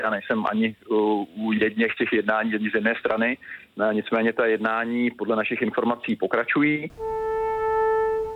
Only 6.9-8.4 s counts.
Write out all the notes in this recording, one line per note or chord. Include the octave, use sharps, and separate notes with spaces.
A4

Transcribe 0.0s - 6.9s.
Já nejsem ani u jedněch těch jednání z jedné strany. Eh, nicméně ta jednání podle našich informací pokračují.